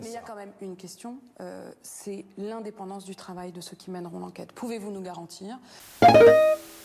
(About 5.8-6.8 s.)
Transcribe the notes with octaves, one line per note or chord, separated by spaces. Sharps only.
F5
G#5
D#5
A#4
D#5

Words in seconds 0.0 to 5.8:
Mais il y a quand même une question, euh, c'est l'indépendance du travail de ceux qui mèneront l'enquête. Pouvez-vous nous garantir